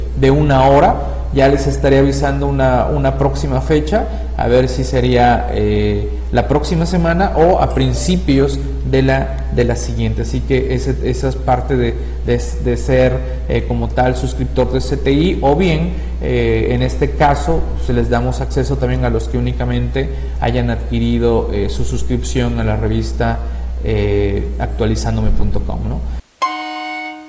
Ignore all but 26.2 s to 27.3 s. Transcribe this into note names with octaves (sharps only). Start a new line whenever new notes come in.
D#4 F#5 C6